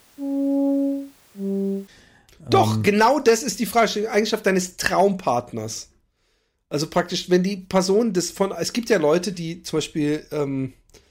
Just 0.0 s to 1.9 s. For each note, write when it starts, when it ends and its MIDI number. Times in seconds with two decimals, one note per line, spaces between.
0.20 1.04 61
1.37 1.78 55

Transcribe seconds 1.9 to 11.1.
Doch, genau das ist die Frage, Eigenschaft deines Traumpartners. Also praktisch, wenn die Person das von, es gibt ja Leute, die zum Beispiel, ähm,